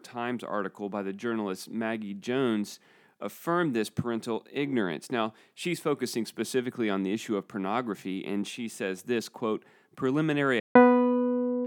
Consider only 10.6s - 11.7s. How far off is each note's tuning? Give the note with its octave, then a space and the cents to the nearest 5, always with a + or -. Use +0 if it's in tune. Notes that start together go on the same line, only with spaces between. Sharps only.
B3 +0 B4 +0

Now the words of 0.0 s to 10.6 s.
Times article by the journalist Maggie Jones affirmed this parental ignorance. Now, she's focusing specifically on the issue of pornography, and she says this quote, preliminary